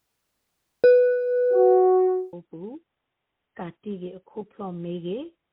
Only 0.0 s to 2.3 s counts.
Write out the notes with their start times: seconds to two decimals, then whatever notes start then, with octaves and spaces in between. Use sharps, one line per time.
0.84 B4
1.52 F#4